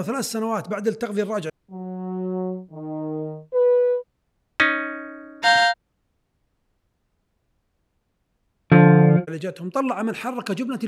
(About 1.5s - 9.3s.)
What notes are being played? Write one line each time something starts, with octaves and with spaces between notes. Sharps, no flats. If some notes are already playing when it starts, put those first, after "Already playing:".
F#3
D#3
B4
C#4 D#4
F5 A#5 G6
D3 F3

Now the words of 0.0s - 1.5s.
ثلاث سنوات بعد التغذية الراجعة